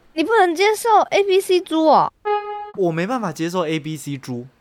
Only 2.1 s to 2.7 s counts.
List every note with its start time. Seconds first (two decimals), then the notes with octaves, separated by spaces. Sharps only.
2.26 G#4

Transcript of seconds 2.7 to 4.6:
我没办法接受 A B C 猪。